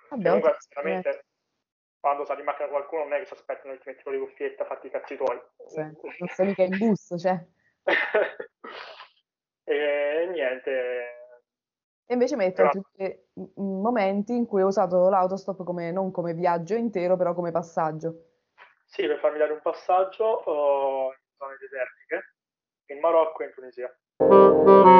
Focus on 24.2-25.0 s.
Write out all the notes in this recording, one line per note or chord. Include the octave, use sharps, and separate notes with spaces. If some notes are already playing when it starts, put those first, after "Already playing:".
Already playing: F2 C3 D#3
G3 G4
G3 G4
C3 F#3 F#4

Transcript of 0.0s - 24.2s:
Vabbè, Comunque, veramente quando sali in macchina qualcuno non è che si aspettano che ti metti con le cuffiette a fatti i cazzi tuoi. Sì, non sei mica in bus, cioè. e niente. E invece mi hai detto altri momenti in cui hai usato l'autostop come, non come viaggio intero, però come passaggio. Sì, per farmi dare un passaggio oh, in zone desertiche, in Marocco e in Tunisia.